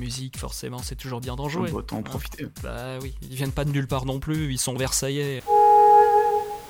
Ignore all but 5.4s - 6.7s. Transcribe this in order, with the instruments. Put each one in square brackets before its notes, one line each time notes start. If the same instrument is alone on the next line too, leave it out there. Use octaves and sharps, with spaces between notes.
[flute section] G#4 A#4 G#5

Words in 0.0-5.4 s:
musique, forcément, c'est toujours bien d'en jouer. Doit en Hein. profiter. Bah oui, ils viennent pas de nulle part non plus, ils sont versaillais,